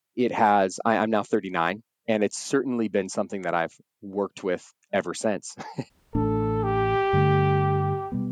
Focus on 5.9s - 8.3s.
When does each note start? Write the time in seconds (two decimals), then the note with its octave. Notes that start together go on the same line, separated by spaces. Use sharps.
6.15 A1 A2 A3 D4 A4
6.64 G4
7.13 G2 D3 A3
8.12 B2 G3 B3